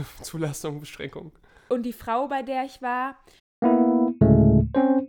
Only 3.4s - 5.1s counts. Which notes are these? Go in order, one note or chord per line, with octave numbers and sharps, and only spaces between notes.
A#3 B3 E4
D2 A2 C#3 G#3 A3
C4 C#4 C5